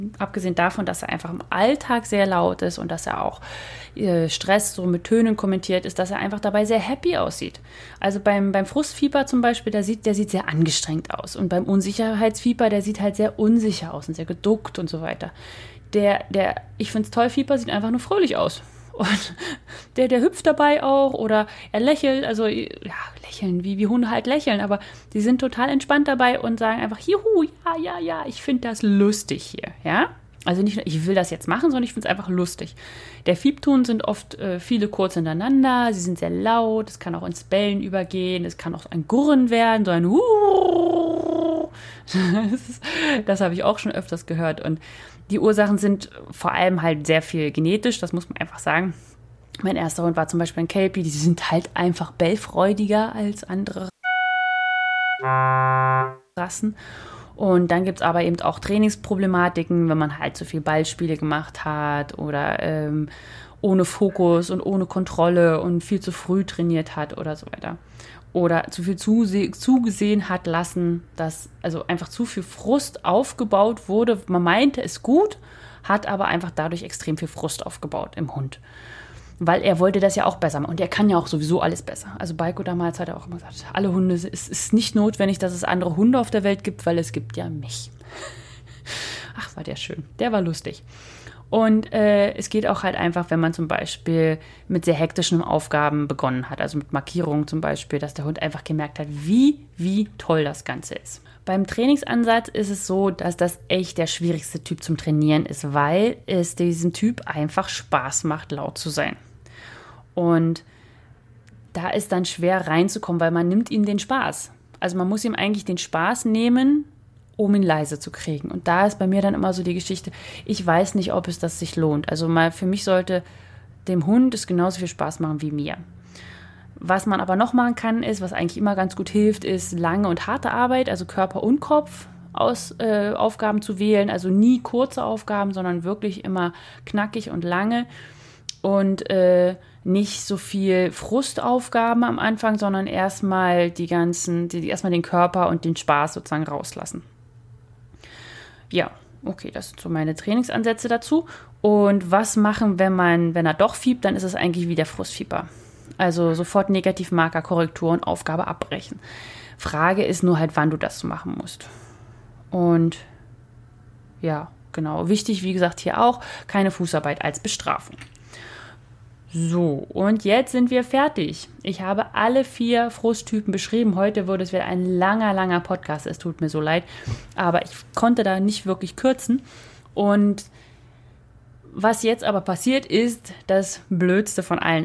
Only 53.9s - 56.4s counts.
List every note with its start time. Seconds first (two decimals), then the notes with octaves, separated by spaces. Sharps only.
54.04 F#5
55.22 C3